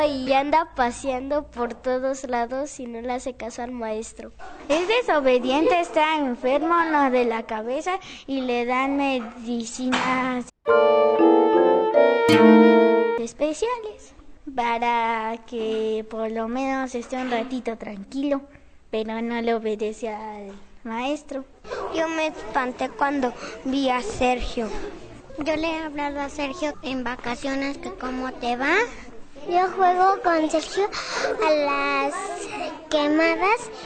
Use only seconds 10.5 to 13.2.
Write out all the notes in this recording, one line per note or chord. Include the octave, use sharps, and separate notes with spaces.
A2 A#3 A4 A#4 D5 C6 F6
A#3 B3 E4 G#4 A4
G2 F#3 C4 F4 G#6
B3 C#4 A#4 D5 E5
A3 A#3 D#4 E4